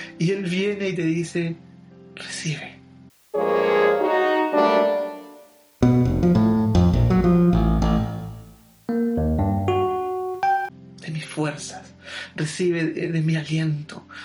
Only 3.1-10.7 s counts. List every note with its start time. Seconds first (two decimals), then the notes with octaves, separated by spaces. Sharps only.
3.35 G2 F3 G#3 A#3 G#4 C#5
4.01 D#4 F#4
4.53 F#3 G3 A3 A#3 D4
5.82 B2
6.05 F1
6.23 F3
6.35 A2
6.75 F2
6.93 A#1
7.10 F#3
7.24 F3
7.53 A1
7.82 A1
8.89 A#3
9.17 D#2
9.39 G2
9.68 F#4
10.43 G5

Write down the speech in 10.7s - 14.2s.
de mis fuerzas, recibe de, mi aliento,